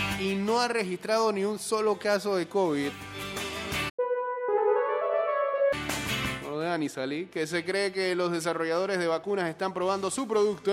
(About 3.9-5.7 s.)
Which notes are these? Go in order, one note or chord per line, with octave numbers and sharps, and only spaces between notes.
B4
G#4
A4
B4
C#5
D5
E5
D5
C#5
C#5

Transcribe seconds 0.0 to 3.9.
y no ha registrado ni un solo caso de COVID,